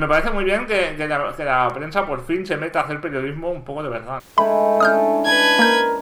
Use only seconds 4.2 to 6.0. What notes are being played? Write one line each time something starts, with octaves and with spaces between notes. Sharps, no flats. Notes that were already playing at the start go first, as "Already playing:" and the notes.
G#3 A3 D#4 E4 B5
C#4 D4 A5 D#6 F6 G6
B4 A5 G#6
A#3 A#4 G6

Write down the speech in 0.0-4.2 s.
me parece muy bien que, que la, que la prensa por fin se meta a hacer periodismo un poco de verdad,